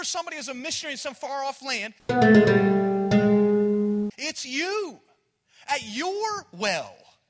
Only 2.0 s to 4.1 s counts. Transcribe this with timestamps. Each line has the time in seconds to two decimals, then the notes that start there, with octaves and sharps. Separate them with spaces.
2.09 B3
2.22 A3
2.35 G#3
2.47 G3
3.11 G#3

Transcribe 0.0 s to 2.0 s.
for somebody as a missionary in some far off land.